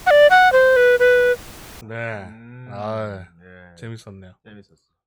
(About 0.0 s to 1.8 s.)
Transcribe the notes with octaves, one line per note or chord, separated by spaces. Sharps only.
F#5
D5
F#5
C5
B4
B4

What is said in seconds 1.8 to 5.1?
네. 음, 아, 네. 재밌었네요. 재밌었어.